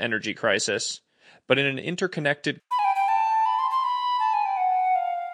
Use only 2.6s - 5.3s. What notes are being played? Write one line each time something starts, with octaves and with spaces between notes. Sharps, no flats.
B5
G#5
G5
G5
A5
B5
C6
C6
B5
A5
G#5
G5
F#5
F5